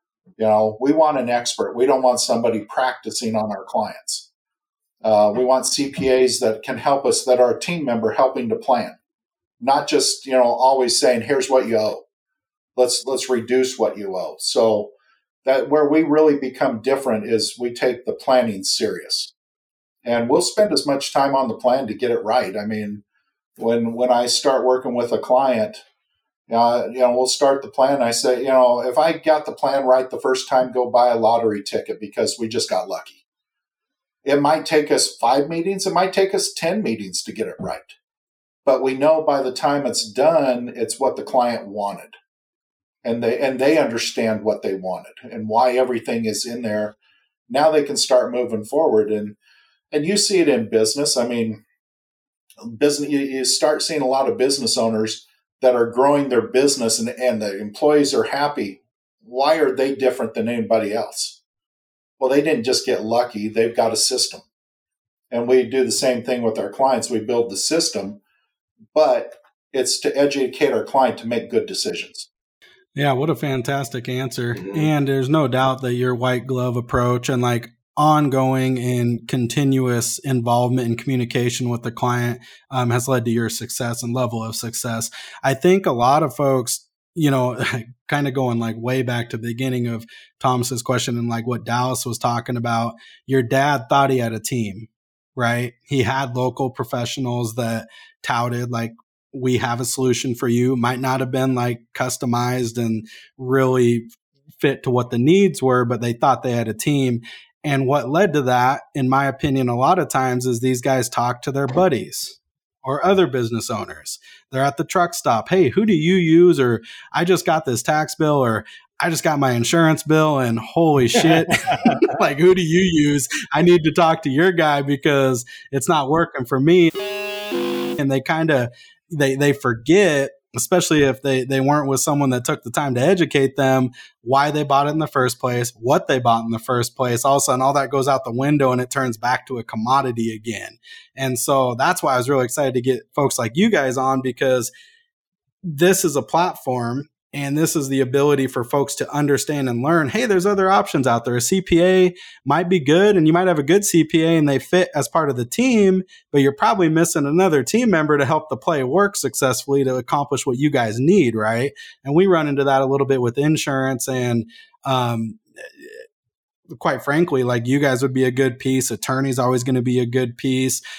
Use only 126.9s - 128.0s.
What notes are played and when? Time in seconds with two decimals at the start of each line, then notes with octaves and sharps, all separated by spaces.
126.95 G4 G#4 D#5
127.51 G#3 C4 F4 B4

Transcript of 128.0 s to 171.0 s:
And they kind of they they forget especially if they they weren't with someone that took the time to educate them why they bought it in the first place, what they bought in the first place. All of a sudden, all that goes out the window and it turns back to a commodity again. And so that's why I was really excited to get folks like you guys on because this is a platform and this is the ability for folks to understand and learn hey, there's other options out there. A CPA might be good, and you might have a good CPA and they fit as part of the team, but you're probably missing another team member to help the play work successfully to accomplish what you guys need, right? And we run into that a little bit with insurance. And um, quite frankly, like you guys would be a good piece. Attorney's always going to be a good piece.